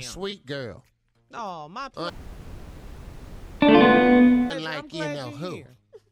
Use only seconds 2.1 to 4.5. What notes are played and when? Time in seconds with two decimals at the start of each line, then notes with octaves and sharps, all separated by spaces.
3.62 D4
3.68 A3
3.75 F4
3.81 B3